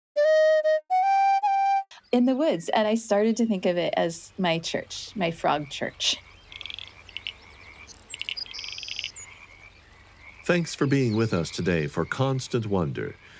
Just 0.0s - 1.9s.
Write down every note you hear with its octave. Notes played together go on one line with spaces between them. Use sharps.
D5
D#5
D#5
F#5
G5
G#5
G5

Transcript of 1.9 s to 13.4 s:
in the woods. And I started to think of it as my church, my frog church. Thanks for being with us today for Constant Wonder.